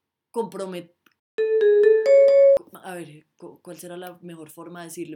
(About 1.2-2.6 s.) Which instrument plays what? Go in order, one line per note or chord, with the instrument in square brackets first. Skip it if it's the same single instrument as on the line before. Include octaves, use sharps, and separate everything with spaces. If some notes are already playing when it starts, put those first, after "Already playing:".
[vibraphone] A4
G#4
A4
C#5
C#5